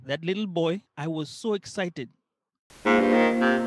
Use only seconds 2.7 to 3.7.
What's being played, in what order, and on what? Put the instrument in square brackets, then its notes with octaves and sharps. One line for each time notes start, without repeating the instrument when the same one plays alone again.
[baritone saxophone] G#2 [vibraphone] A#3 F4 C5 F5
[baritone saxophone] G2
D#3
C3